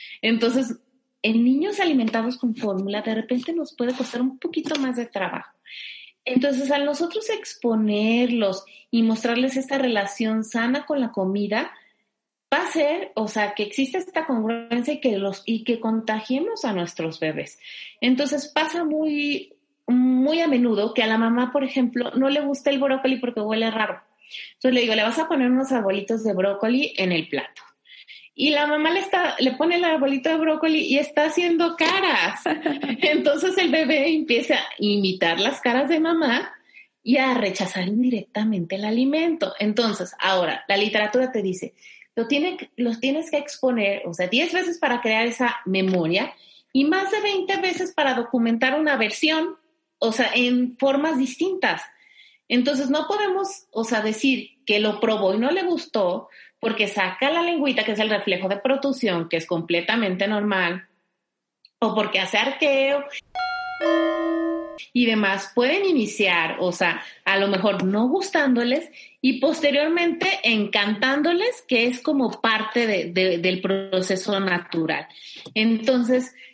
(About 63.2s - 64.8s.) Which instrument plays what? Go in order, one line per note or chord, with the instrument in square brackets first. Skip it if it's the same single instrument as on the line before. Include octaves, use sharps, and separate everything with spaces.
[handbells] F#5 F6
[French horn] E4 [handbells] D5 D#5 C6
[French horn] E4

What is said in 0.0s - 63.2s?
Entonces, en niños alimentados con fórmula, de repente nos puede costar un poquito más de trabajo. Entonces, al nosotros exponerlos y mostrarles esta relación sana con la comida, va a ser, o sea, que existe esta congruencia y que los y que contagiemos a nuestros bebés. Entonces pasa muy muy a menudo que a la mamá, por ejemplo, no le gusta el brócoli porque huele raro. Entonces le digo, le vas a poner unos arbolitos de brócoli en el plato. Y la mamá le, está, le pone el arbolito de brócoli y está haciendo caras. Entonces el bebé empieza a imitar las caras de mamá y a rechazar indirectamente el alimento. Entonces, ahora, la literatura te dice, lo tiene, los tienes que exponer, o sea, 10 veces para crear esa memoria y más de 20 veces para documentar una versión, o sea, en formas distintas. Entonces no podemos, o sea, decir que lo probó y no le gustó porque saca la lengüita, que es el reflejo de producción, que es completamente normal, o porque hace arqueo